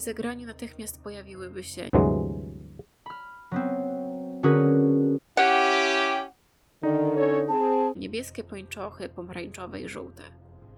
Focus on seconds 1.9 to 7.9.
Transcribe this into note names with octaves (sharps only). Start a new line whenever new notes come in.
D2 G2 C3 E3 F#3 G#3
B5 F6
F#3 B3 C4
D3 C#4 F#4 G#4 A#4 B4
C#4 E4 G4 F#5
D3 D#3 D#4 D5
C#4 A4 C#5
C4 G#4 A5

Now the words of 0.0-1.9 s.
zagraniu natychmiast pojawiłyby się